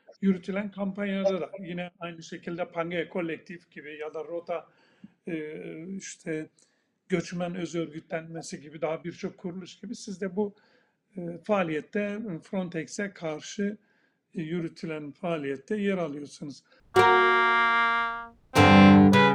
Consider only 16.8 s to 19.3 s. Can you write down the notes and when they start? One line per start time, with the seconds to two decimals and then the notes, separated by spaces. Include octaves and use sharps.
16.96 A#3 F#4 A#4
18.55 E2 G2 D3 C4
19.13 C#3 B4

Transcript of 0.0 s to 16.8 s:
yürütülen kampanyada da yine aynı şekilde Pange Kolektif gibi ya da Rota e, işte göçmen öz örgütlenmesi gibi daha birçok kuruluş gibi siz de bu e, faaliyette Frontex'e karşı e, yürütülen faaliyette yer alıyorsunuz.